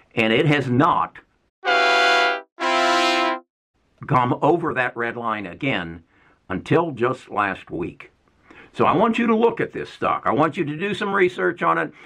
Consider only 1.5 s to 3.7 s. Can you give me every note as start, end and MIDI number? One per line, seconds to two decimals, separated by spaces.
1.65 2.36 61
1.65 2.36 64
1.65 2.36 66
1.65 2.36 67
1.65 2.36 71
1.65 2.36 77
2.59 3.32 60
2.59 3.32 64
2.59 3.32 65